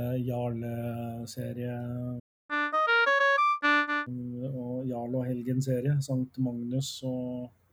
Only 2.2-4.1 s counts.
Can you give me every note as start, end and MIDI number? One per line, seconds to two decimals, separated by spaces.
2.51 2.66 62
2.73 2.83 75
2.87 3.05 70
3.07 3.15 73
3.20 3.35 73
3.38 3.53 86
3.63 3.81 62
3.88 4.00 62